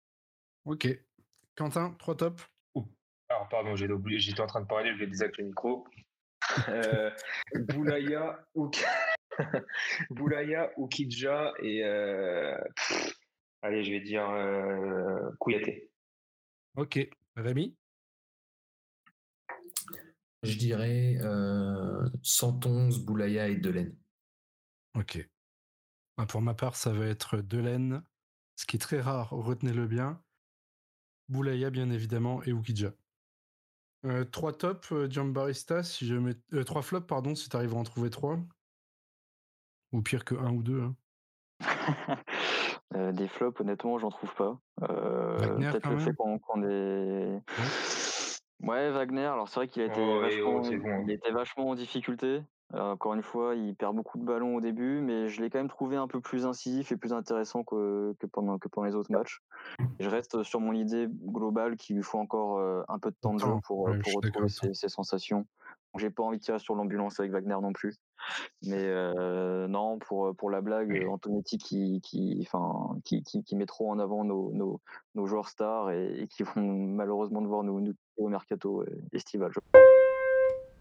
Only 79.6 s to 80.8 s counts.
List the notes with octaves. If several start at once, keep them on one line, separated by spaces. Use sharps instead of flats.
C5